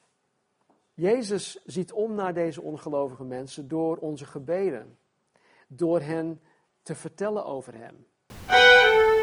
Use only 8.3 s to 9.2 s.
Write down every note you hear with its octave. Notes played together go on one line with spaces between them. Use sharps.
B4 F#5 G5
A4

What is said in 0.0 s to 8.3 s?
Jezus ziet om naar deze ongelovige mensen door onze gebeden, door hen te vertellen over Hem.